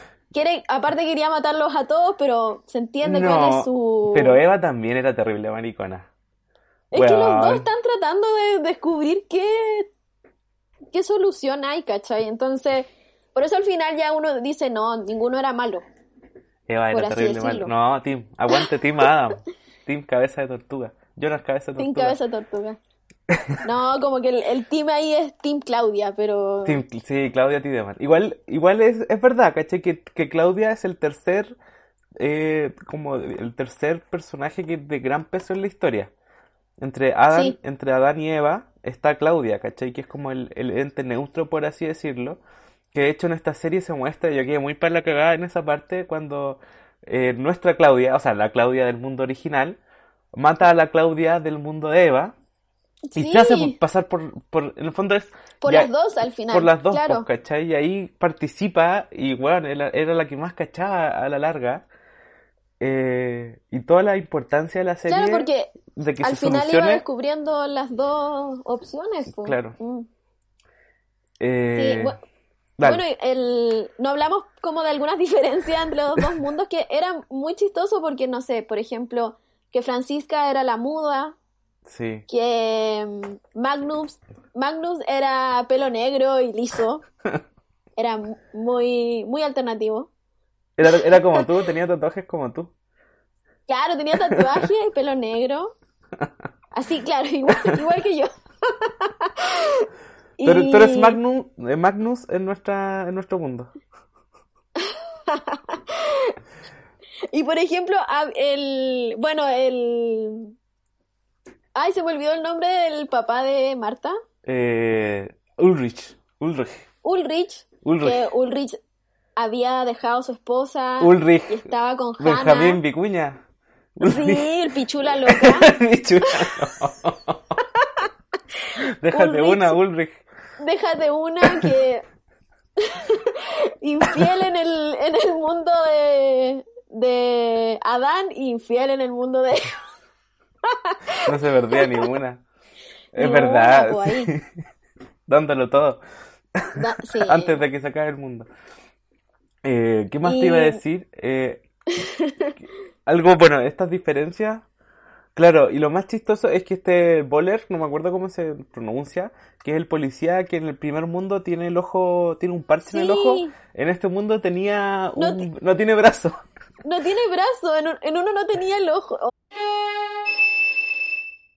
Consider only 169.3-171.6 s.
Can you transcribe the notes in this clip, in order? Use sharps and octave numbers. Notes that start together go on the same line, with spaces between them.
G#4
E7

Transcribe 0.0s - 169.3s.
Quiere, aparte quería matarlos a todos, pero se entiende cuál No, es su... pero Eva también era terrible maricona. Es que los dos están tratando de descubrir qué, qué solución hay, ¿cachai? Entonces, por eso al final ya uno dice, no, ninguno era malo. Eva era terrible malo. No, Tim, aguante Tim Adam. Team cabeza de tortuga. Jonas cabeza de tortuga. cabeza de tortuga. No, como que el, el team ahí es Team Claudia, pero... Sí, Claudia Tiedemann. Igual, igual es, es verdad, ¿cachai? Que, que Claudia es el tercer, eh, como el tercer personaje que de gran peso en la historia. Entre Adán, Sí. entre Adán y Eva está Claudia, ¿cachai? Que es como el, el ente neutro, por así decirlo. Que de hecho en esta serie se muestra, yo quedé muy para la cagada en esa parte, cuando eh, nuestra Claudia, o sea, la Claudia del mundo original, mata a la Claudia del mundo de Eva. Y se hace pasar por, por, en el fondo es... Por ya- las dos al final. por las dos, claro. pues, ¿cachai? Y ahí participa y, bueno, era, era la que más cachaba a la larga. Eh, y toda la importancia de la serie Claro, porque de que al final iba descubriendo las dos opciones. pues. Claro. Mm. eh, Sí, bu- dale. Bueno, el, no hablamos como de algunas diferencias entre los dos mundos que era muy chistoso porque, no sé, por ejemplo, que Francisca era la muda, sí. que mm, Magnus, Magnus era pelo negro y liso, era mu- muy, muy alternativo. Era, era como tú, tenía tatuajes como tú. Claro, tenía tatuaje, pelo negro. Así, claro, igual, igual que yo. Tú, eres- Y- tú eres Magnus, eh, Magnus en, nuestra, en nuestro mundo. Y por ejemplo, el, bueno, el, ay, se me olvidó el nombre del papá de Marta, Eh, Ulrich. Ulrich. Ulrich, Ulrich. que Ulrich había dejado a su esposa Ulrich. y estaba con Benjamín Hannah. Vicuña. Sí, el pichula loca. Bichula, no. Déjate Ulrich. una, Ulrich. Déjate una que infiel en el, en el mundo de, de Adán infiel en el mundo de No se perdía ninguna. Es verdad. pues, sí. Dándolo todo. Da- sí. Antes de que se acabe el mundo. Eh, ¿Qué más te iba a decir? Eh, algo, bueno, estas diferencias. Claro, y lo más chistoso es que este Boller, no me acuerdo cómo se pronuncia, que es el policía que en el primer mundo tiene el ojo, tiene un parche en el ojo, en este mundo tenía No un, no tiene brazo. No tiene brazo, en, un- en uno no tenía el ojo.